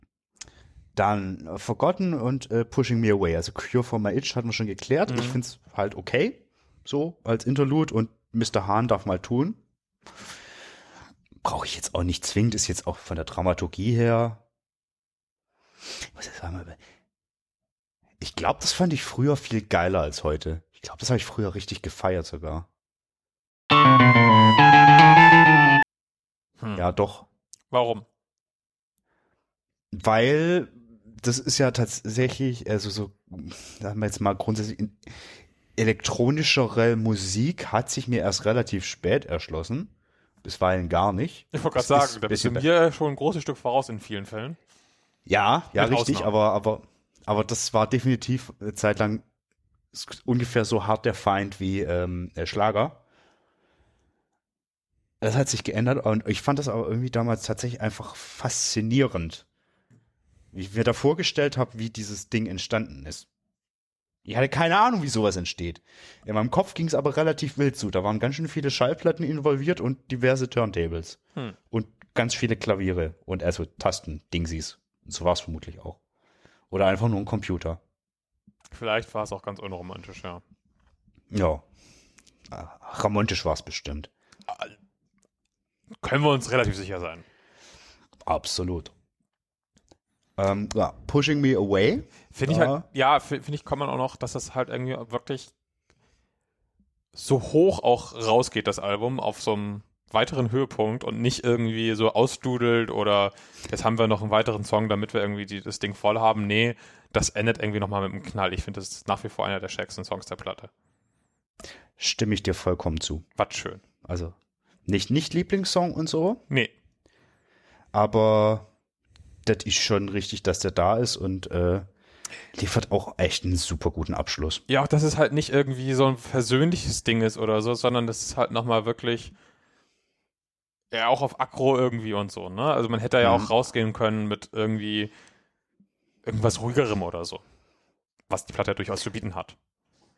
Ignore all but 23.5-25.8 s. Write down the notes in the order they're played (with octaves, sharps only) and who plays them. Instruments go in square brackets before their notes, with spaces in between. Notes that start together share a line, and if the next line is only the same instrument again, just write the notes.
[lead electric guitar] D3 [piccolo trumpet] C#6
[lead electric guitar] C3
[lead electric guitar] B2 [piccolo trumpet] C6
[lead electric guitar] A#2
[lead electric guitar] A2 [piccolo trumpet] B5
[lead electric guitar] D3 [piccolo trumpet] G#5
[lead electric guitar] D3
D3
E3
D#3
[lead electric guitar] E3 [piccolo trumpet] A5
[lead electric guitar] E3
D#3
D3
C#3